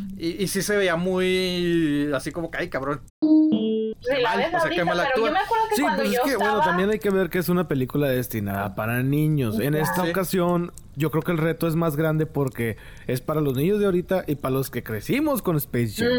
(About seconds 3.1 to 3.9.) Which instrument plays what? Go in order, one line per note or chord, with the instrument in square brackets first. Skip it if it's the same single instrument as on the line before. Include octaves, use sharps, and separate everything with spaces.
[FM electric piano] D#4
A3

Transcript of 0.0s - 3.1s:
Y, y sí se veía muy así como que, ay, cabrón.